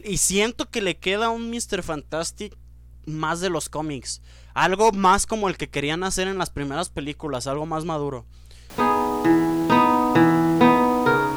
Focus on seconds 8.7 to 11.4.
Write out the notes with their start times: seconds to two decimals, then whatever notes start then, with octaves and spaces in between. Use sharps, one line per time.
8.78 B3 D#4 G#4
9.24 E3
9.70 B3 D#4
10.15 E3
10.61 B3 D#4
11.06 C#3 A#4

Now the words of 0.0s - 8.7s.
Y siento que le queda un Mr. Fantastic más de los cómics. Algo más como el que querían hacer en las primeras películas. Algo más maduro.